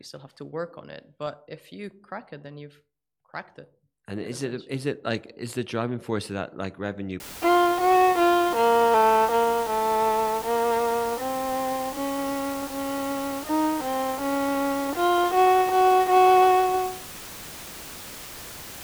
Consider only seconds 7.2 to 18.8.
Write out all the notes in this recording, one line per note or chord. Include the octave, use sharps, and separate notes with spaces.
F4
F#4
F4
A#3
A3
A#3
A3
A#3
C4
C#4
C#4
D#4
C4
C#4
F4
F#4
F#4
F#4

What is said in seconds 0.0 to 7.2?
You still have to work on it. But if you crack it, then you've cracked it. And is it is it like is the driving force of that like revenue?